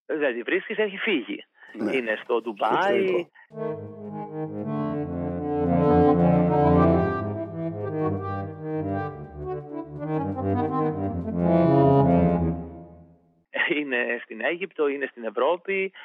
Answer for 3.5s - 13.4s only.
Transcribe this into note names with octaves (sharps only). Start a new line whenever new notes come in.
D#3 A3
G#2
G#2
D#3 G#3
D#3
G#2
D3 A3
F2
F2
D3
D3
F2
D3 A#3
F2 B3
F2 C4
D3 C#4
D4
D3
D#4
F2 E4
E3 G4
G#2 G4
G#2
E3
E3
G#2
D#3 G4
G2 F#4
G2 G4
D#3
D#3
G2
D3 G4
D2
D2
D3 F#4
D3
E4
D2
D#3 D4
G2 C#4
G2 C4
D#3 B3
D#3 C4
B3
G2
F2 A#3
F2 A3
E3 G#3
C#3 G3
F2 G3
F2 G#3
E2 G3
E2 G#3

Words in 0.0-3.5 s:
Δεν τη βρίσκεις, έχει φύγει. Ναι. Είναι στο Ντουμπάι,